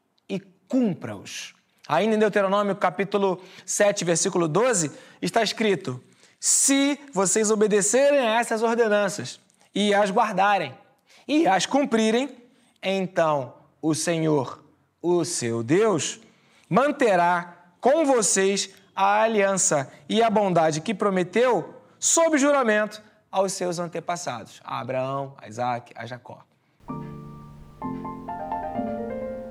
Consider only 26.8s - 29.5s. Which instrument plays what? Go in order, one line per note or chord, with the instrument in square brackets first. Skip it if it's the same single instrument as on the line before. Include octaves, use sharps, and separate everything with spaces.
[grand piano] D3 F3 A3 A#5 D6
C3 F3 A3 A5 C6
A5 C6
F5 A5
D#5 G5
F5 A5
D#5 G5
A#2 D5 F5
A3
D5 F5
A#4
C5
C5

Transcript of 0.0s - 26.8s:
e cumpra-os. Ainda em Deuteronômio capítulo 7, versículo 12, está escrito: Se vocês obedecerem a essas ordenanças e as guardarem e as cumprirem, então o Senhor, o seu Deus, manterá com vocês a aliança e a bondade que prometeu sob juramento aos seus antepassados, a Abraão, a Isaac, a Jacó.